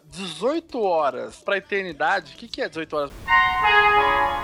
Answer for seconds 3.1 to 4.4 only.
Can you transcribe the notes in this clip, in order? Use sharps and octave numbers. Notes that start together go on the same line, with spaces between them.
F#5 A#5 C6
G#4
D4 F4 C#5 G#5 A#5 B5